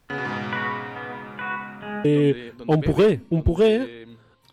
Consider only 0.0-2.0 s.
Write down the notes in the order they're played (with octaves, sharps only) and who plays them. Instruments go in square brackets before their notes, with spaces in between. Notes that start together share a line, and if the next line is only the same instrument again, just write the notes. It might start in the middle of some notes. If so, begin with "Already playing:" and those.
[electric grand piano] C#3 [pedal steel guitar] B3
[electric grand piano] B2
G#2
B2
[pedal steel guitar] F#4 B4
B3
F#4 B4
G#3